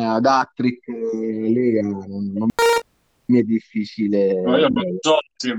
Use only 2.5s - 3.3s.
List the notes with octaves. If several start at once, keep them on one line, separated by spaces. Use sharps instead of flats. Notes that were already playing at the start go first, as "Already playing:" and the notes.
A#4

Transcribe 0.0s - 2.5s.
ad Attrick e Lega, non, non